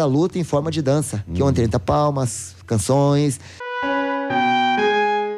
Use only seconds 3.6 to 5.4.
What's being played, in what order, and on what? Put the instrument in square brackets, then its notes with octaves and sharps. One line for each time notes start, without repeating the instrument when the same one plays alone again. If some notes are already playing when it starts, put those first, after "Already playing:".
Already playing: [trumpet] B4
[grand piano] C#4
[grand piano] B2 [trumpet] G5
[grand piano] G#3 [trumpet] G#5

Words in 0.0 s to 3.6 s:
a luta em forma de dança. Que é onde 30 palmas, canções,